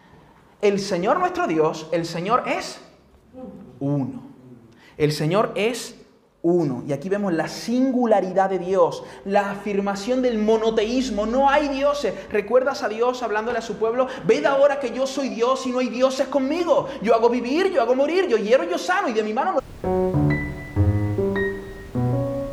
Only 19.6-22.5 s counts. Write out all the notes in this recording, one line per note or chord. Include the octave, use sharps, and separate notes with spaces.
F#3
D2
B6
G#2
G3
A#6
B2
C#4